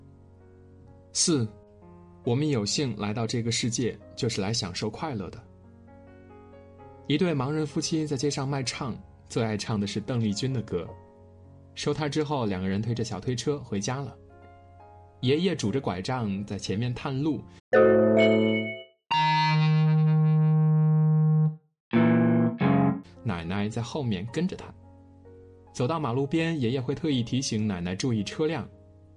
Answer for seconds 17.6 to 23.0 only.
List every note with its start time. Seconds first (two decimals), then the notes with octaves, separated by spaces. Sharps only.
17.73 A2 F#4 A4 C5
18.17 E5 C#7 F#7
19.12 D#3 A#5
21.93 A#2 E3
22.61 F#2 C#3 G#3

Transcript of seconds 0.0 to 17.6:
四。我们有幸来到这个世界，就是来享受快乐的。一对盲人夫妻在街上卖唱，最爱唱的是邓丽君的歌。收摊之后，两个人推着小推车回家了。爷爷拄着拐杖在前面探路，